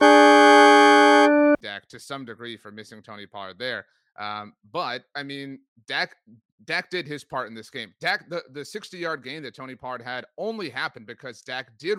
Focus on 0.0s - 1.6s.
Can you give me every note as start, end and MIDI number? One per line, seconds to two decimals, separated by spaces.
0.01 1.55 62
0.01 1.25 68
0.01 1.25 85
0.01 1.25 91